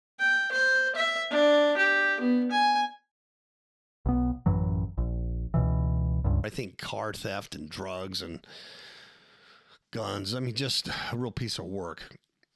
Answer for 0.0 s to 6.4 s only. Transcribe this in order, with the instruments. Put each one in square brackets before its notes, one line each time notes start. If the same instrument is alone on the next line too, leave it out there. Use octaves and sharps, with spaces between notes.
[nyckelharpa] G5
C5
E5
D4
G4
B3
G#5
[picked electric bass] B1 B3
A1 F#2 E3 F#3
A#1
C#2 B2 E3
C#2 G2